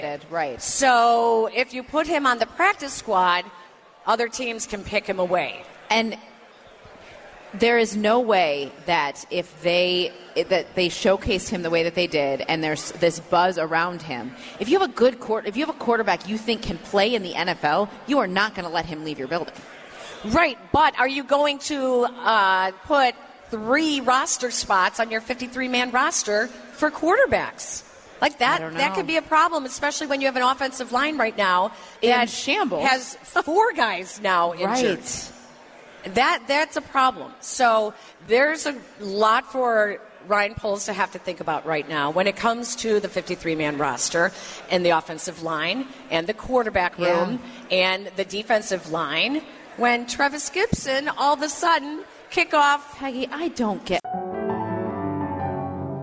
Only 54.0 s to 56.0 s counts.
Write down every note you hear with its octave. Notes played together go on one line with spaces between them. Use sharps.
F#5
F#3 G5
A3 E4 G4
A2 A5
F#3 A3 E4
G2
D3 G3
F#2 A5
C#3 F#3 C#4 G5
F#2
C#3 E3 G3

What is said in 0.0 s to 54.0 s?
Elevated, right. So if you put him on the practice squad, other teams can pick him away. And there is no way that if they that they showcased him the way that they did, and there's this buzz around him. If you have a good court, if you have a quarterback you think can play in the NFL, you are not going to let him leave your building. Right, but are you going to uh, put three roster spots on your 53 man roster for quarterbacks? Like that, that could be a problem, especially when you have an offensive line right now In that shambles. has four guys now injured. Right. That that's a problem. So there's a lot for Ryan Poles to have to think about right now when it comes to the 53 man roster and the offensive line and the quarterback Yeah. room and the defensive line. When Trevis Gipson all of a sudden kick off Peggy, I don't get.